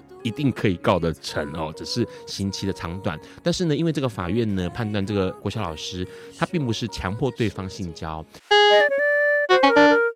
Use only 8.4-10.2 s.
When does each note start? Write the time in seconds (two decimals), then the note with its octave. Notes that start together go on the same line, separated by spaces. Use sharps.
8.51 G#4
8.71 D#5
8.81 D5
8.90 C#5
8.99 D5
9.50 F#4 C5
9.63 C#4
9.69 A#4
9.77 D4
9.90 A#4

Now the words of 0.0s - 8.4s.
一定可以告得成哦，只是刑期的长短。但是呢，因为这个法院呢判断这个国小老师他并不是强迫对方性交，